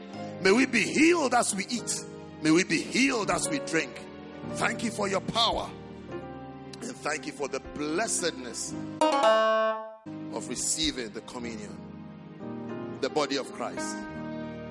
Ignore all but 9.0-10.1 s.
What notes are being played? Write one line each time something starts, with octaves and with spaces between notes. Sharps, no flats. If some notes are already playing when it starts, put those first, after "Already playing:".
D#4
C#4
A3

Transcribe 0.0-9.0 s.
May we be healed as we eat. May we be healed as we drink. Thank you for your power. And thank you for the blessedness